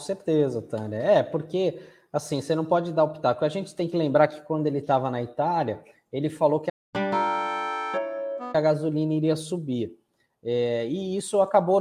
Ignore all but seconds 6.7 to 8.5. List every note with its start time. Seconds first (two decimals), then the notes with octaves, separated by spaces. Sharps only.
6.95 G3 D4 B5
7.12 F4 A4 G5 A#5
7.93 E4 C#5
8.40 B3